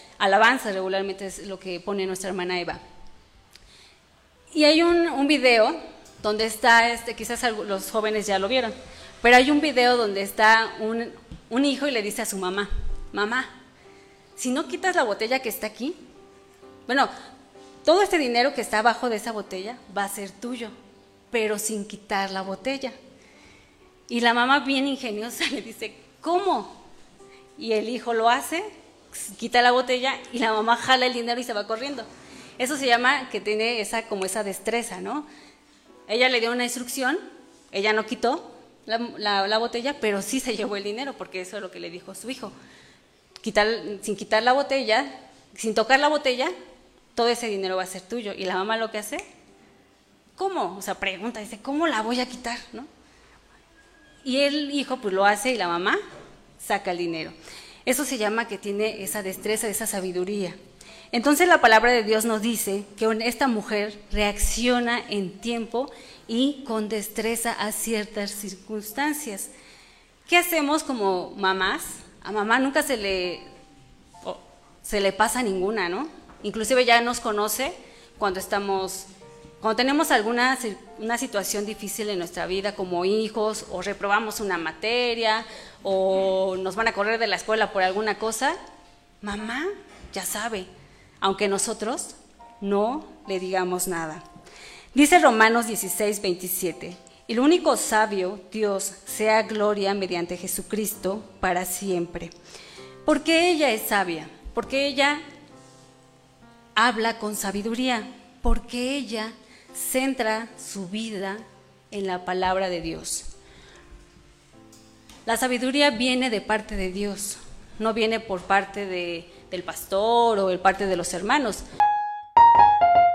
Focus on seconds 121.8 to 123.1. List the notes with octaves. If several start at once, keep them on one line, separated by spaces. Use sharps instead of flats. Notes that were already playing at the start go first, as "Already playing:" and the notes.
Already playing: G#5
A#5
A#5
G#5
F5
F5